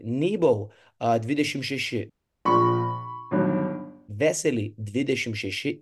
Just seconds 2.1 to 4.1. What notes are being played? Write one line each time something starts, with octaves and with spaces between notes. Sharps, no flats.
A#1 A#2 F3 B5 C#6
G1 G2 D#3 F#3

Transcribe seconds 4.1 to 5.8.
Vesely 26.